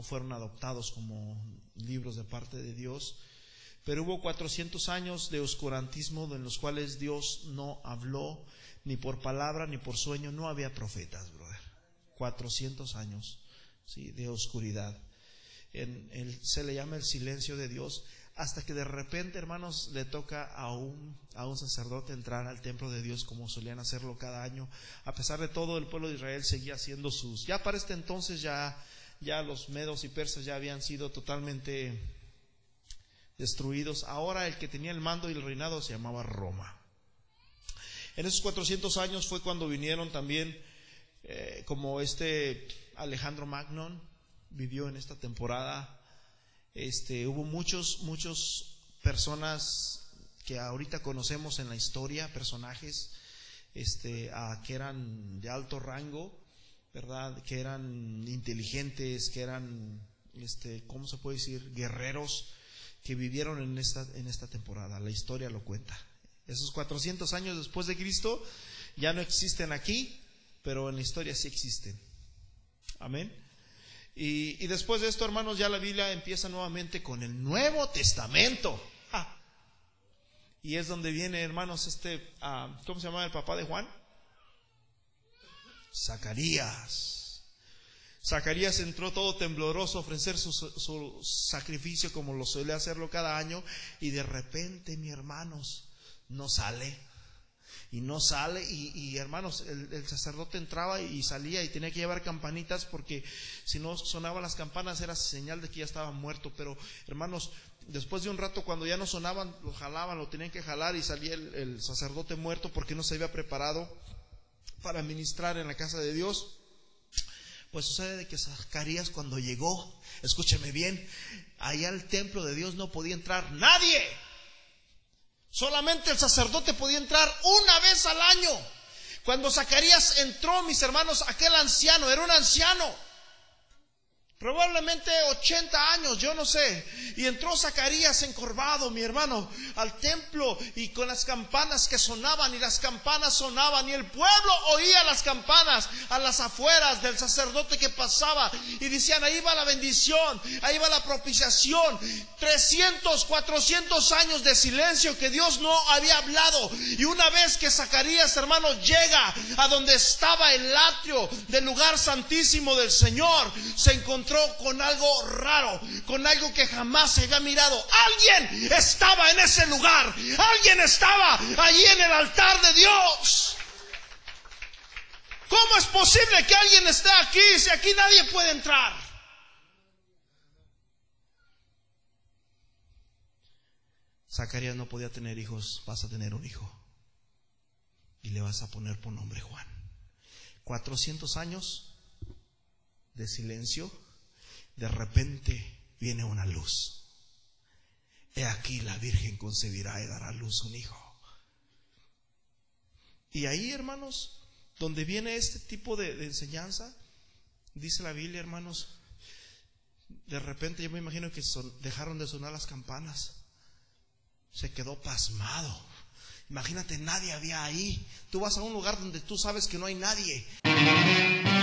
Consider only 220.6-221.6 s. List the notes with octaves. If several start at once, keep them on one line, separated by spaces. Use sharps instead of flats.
D#3
D3
D#3
F3
F#3
G3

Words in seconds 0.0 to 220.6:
fueron adoptados como libros de parte de Dios. Pero hubo 400 años de oscurantismo en los cuales Dios no habló ni por palabra ni por sueño. No había profetas, brother. 400 años ¿sí? de oscuridad. En el, se le llama el silencio de Dios hasta que de repente, hermanos, le toca a un, a un sacerdote entrar al templo de Dios como solían hacerlo cada año. A pesar de todo, el pueblo de Israel seguía haciendo sus... Ya para este entonces ya, ya los medos y persas ya habían sido totalmente destruidos. Ahora el que tenía el mando y el reinado se llamaba Roma. En esos 400 años fue cuando vinieron también, eh, como este Alejandro Magnon vivió en esta temporada, este, hubo muchos, muchos personas que ahorita conocemos en la historia, personajes este, que eran de alto rango, ¿verdad? Que eran inteligentes, que eran, este, ¿cómo se puede decir? Guerreros que vivieron en esta, en esta temporada. La historia lo cuenta. Esos 400 años después de Cristo ya no existen aquí, pero en la historia sí existen. Amén. Y, después de esto, hermanos, ya la Biblia empieza nuevamente con el Nuevo Testamento. Y es donde viene, hermanos, este, ah, ¿cómo se llama el papá de Juan? Zacarías. Zacarías entró todo tembloroso a ofrecer su, su, sacrificio como lo suele hacerlo cada año y de repente, mi hermanos, no sale y no sale y, hermanos, el, sacerdote entraba y salía y tenía que llevar campanitas porque si no sonaban las campanas era señal de que ya estaba muerto, pero hermanos, después de un rato cuando ya no sonaban, lo jalaban, lo tenían que jalar y salía el, el sacerdote muerto porque no se había preparado para ministrar en la casa de Dios. Pues sucede de que Zacarías cuando llegó, escúcheme bien, allá al templo de Dios no podía entrar nadie. Solamente el sacerdote podía entrar una vez al año. Cuando Zacarías entró, mis hermanos, aquel anciano, era un anciano, Probablemente 80 años, yo no sé. Y entró Zacarías encorvado, mi hermano, al templo y con las campanas que sonaban y las campanas sonaban y el pueblo oía las campanas a las afueras del sacerdote que pasaba y decían, ahí va la bendición, ahí va la propiciación. 300, 400 años de silencio que Dios no había hablado. Y una vez que Zacarías, hermano, llega a donde estaba el atrio del lugar santísimo del Señor, se encontró con algo raro, con algo que jamás se había mirado. Alguien estaba en ese lugar, alguien estaba allí en el altar de Dios. ¿Cómo es posible que alguien esté aquí si aquí nadie puede entrar? Zacarías no podía tener hijos, vas a tener un hijo. Y le vas a poner por nombre Juan. 400 años de silencio de repente viene una luz. He aquí la Virgen concebirá y dará a luz un hijo. Y ahí, hermanos, donde viene este tipo de, enseñanza, dice la Biblia, hermanos, de repente yo me imagino que dejaron de sonar las campanas. Se quedó pasmado. Imagínate, nadie había ahí. Tú vas a un lugar donde tú sabes que no hay nadie